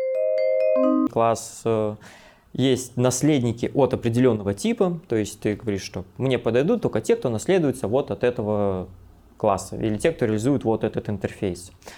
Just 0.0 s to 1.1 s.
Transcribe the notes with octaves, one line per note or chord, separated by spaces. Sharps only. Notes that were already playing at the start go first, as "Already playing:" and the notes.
Already playing: C5
D#5
C5
D#5
C4
D#4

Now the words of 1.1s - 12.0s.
класс, э, есть наследники от определенного типа, то есть ты говоришь, что мне подойдут только те, кто наследуется вот от этого класса, или те, кто реализует вот этот интерфейс.